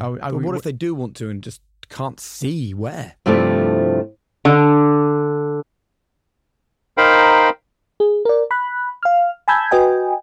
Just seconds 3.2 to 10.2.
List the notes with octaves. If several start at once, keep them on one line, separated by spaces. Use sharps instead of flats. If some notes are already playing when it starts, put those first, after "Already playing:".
G2 C3 F3 A3 E4 D5
D3
D#4 A#4 C5 F5 G5 B5
G#4
A#4 D5
B5 F#6
F5 F6
G#5 A5 B5 E6 G6 G#6
F#4 B4 D#5 G5 G#5